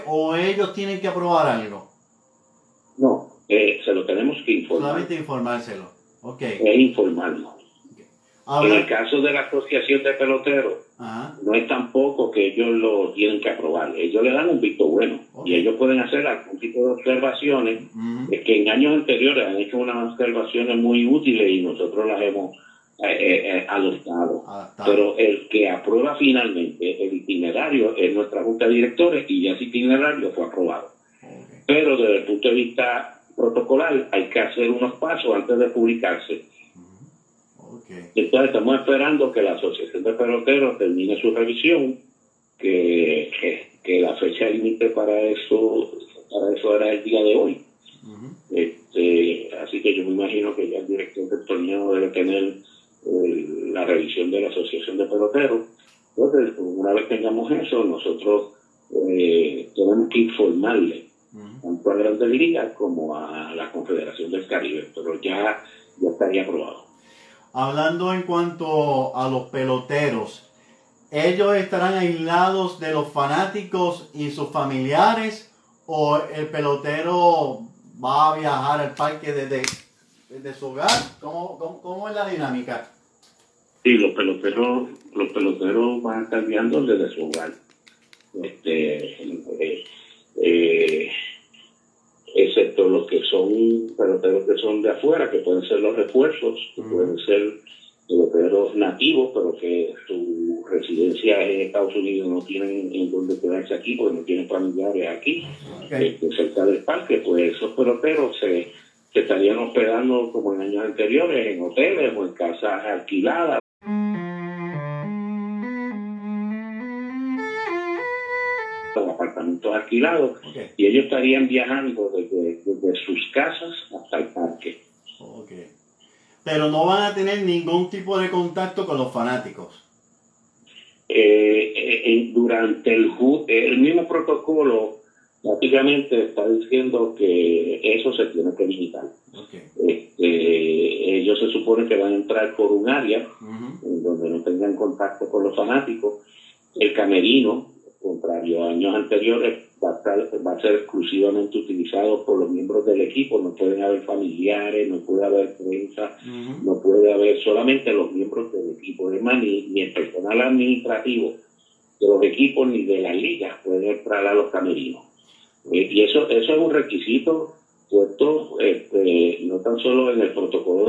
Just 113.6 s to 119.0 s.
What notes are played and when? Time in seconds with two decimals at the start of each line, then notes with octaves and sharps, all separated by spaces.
113.84 G#3
114.14 F3
114.74 D3
115.03 G#3
115.63 B3
115.91 G#3
116.21 G#3
116.51 A3
116.80 B3
117.10 C4
117.40 A4
117.69 F4
117.99 B4
118.29 B4
118.58 A4